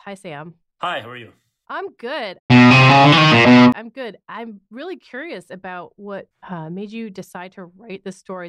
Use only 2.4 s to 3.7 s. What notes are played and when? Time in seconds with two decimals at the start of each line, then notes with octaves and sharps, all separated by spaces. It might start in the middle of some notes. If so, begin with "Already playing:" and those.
2.50 B2
2.71 C3
2.89 C#3
3.04 D3
3.12 E3
3.17 D#3
3.32 A#2
3.46 B2